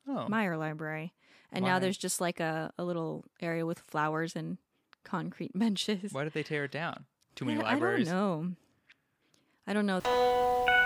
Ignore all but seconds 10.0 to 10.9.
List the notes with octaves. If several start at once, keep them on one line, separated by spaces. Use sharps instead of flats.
B3
F#5